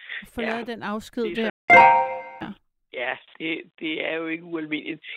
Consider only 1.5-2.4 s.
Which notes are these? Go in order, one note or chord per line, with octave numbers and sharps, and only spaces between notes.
C5 F5 G5 A#5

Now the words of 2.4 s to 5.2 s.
sådan- Ja, det, det er jo ikke ualmindeligt.